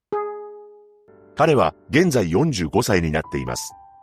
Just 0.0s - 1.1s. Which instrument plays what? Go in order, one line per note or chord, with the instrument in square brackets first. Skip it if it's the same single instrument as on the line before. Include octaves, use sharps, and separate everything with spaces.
[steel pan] G#4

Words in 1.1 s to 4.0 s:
彼は現在45歳になっています。